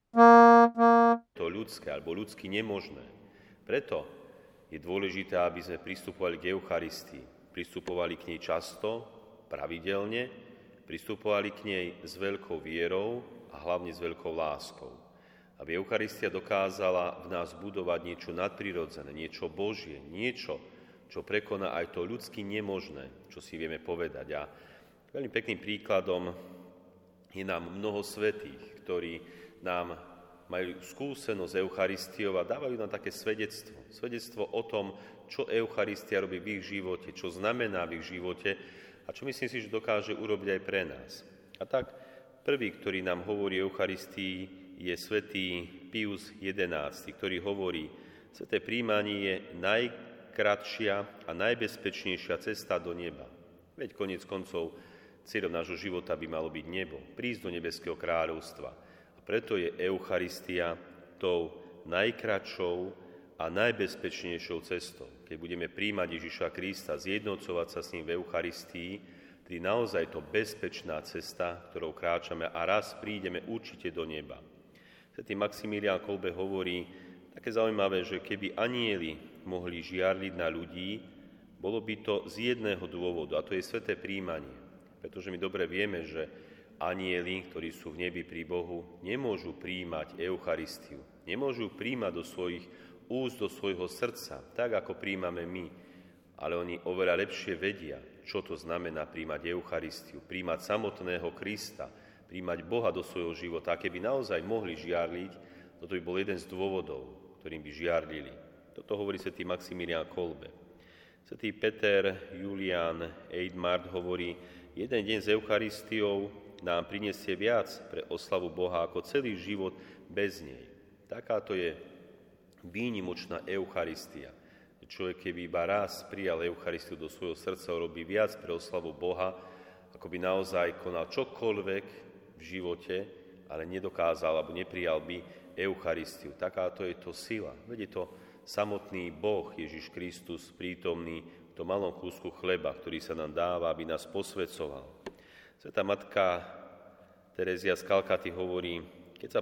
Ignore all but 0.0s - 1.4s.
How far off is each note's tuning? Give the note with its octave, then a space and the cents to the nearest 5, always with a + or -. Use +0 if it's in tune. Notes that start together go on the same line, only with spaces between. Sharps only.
A#3 +5
A#3 +0